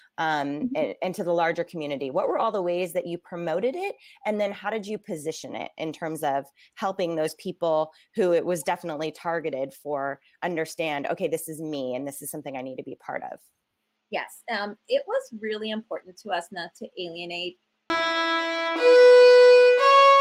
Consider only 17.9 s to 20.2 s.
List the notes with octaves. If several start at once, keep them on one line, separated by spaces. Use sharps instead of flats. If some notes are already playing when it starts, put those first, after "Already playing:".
Already playing: E4
B4
C#5